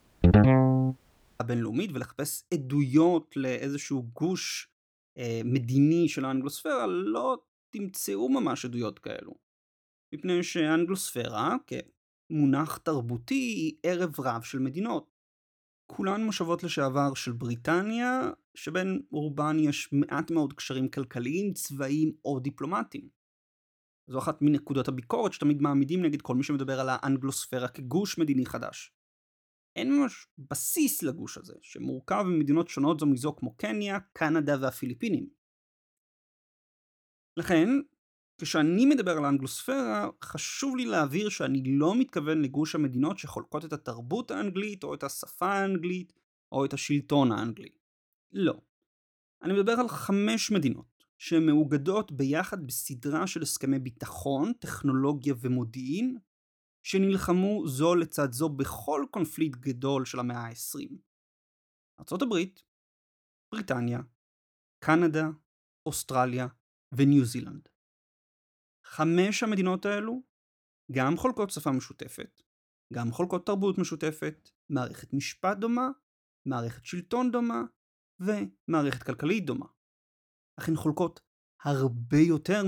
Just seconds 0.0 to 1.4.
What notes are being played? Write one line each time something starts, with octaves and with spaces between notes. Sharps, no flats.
F2
G#2
C3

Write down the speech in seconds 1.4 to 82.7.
הבינלאומית ולחפש עדויות לאיזשהו גוש אה, מדיני של האנגלוספירה, לא תמצאו ממש עדויות כאלו. מפני שאנגלוספירה, כמונח תרבותי, היא ערב רב של מדינות. כולן מושבות לשעבר של בריטניה, שבין רובן יש מעט מאוד קשרים כלכליים, צבאיים או דיפלומטיים. זו אחת מנקודות הביקורת שתמיד מעמידים נגד כל מי שמדבר על האנגלוספירה כגוש מדיני חדש. אין ממש בסיס לגוש הזה, שמורכב ממדינות שונות זו מזו כמו קניה, קנדה והפיליפינים. לכן, כשאני מדבר על האנגלוספירה, חשוב לי להבהיר שאני לא מתכוון לגוש המדינות שחולקות את התרבות האנגלית, או את השפה האנגלית, או את השלטון האנגלי. לא. אני מדבר על חמש מדינות, שמאוגדות ביחד בסדרה של הסכמי ביטחון, טכנולוגיה ומודיעין, שנלחמו זו לצד זו בכל קונפליט גדול של המאה ה-20. ארה"ב, בריטניה, קנדה, אוסטרליה וניו זילנד. חמש המדינות האלו גם חולקות שפה משותפת, גם חולקות תרבות משותפת, מערכת משפט דומה, מערכת שלטון דומה ומערכת כלכלית דומה. אך הן חולקות הרבה יותר